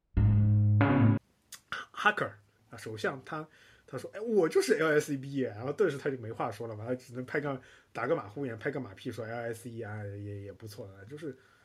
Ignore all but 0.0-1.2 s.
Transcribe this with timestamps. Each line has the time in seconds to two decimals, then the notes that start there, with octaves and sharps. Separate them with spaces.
0.17 G#2
0.81 C#3
0.89 B2
0.97 A2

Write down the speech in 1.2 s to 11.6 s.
哈克啊，首相他 他说哎，我就是 LSE 毕业，然后顿时他就没话说了嘛，他只能拍个 打个马虎眼，拍个马屁说 LSE 啊也也不错的，就是